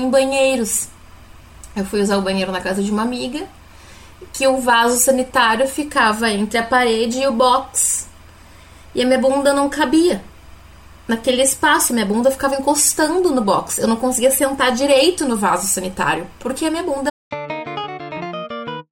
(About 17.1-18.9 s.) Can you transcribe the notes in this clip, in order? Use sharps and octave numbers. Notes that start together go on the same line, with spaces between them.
D3 D4
A#3 D#4
D3 F4
G#4
D3 F#4
D3 F4
D#4
F3
F4
A#3 D#5
A#3 D5
D#3 B4